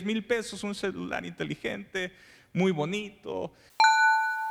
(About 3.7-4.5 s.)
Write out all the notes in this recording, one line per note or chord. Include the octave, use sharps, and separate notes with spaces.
A5 F#6